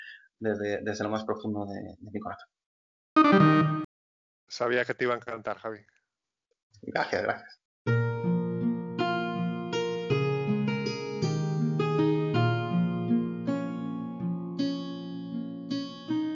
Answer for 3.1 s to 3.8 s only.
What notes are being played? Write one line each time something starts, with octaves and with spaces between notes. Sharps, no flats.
D#4
D4
G3
D#3